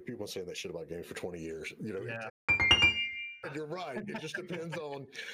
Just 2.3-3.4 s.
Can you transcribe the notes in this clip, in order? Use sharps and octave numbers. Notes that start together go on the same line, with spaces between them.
D7
C7
F7
D7